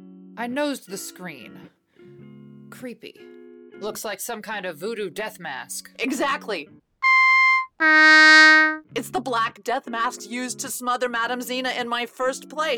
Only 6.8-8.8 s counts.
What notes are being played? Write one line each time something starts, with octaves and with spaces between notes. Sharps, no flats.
C6
D#4